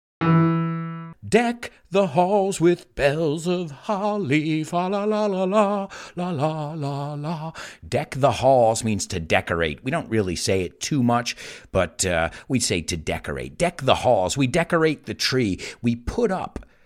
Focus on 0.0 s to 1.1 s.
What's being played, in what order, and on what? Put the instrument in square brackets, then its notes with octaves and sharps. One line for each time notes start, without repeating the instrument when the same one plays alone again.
[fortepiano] E3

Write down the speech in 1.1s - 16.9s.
Deck the halls with bells of holly, fa la la la la, la la la la. Deck the halls means to decorate. We don't really say it too much, but uh, we say to decorate. Deck the halls. We decorate the tree. We put up